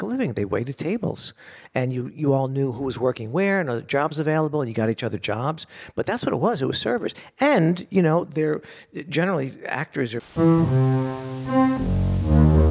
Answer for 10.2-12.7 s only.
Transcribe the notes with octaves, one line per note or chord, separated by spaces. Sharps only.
E3
C3
C4
F#1
D#2